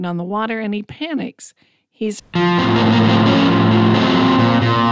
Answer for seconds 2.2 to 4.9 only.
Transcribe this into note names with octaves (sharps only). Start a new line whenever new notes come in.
F3
A2 C4
A#3
A2
A#3
F3
C4
F3 C#4
A2
F3
F#3 C4
A#2
A#2
A#2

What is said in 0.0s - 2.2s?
on the water and he panics. He's